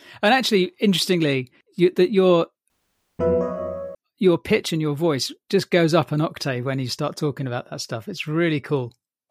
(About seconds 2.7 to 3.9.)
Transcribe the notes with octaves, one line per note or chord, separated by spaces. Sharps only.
F2 F3 F#3 B3 B4 E5
C#5 D#5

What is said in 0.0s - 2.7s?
And actually, interestingly, you, that your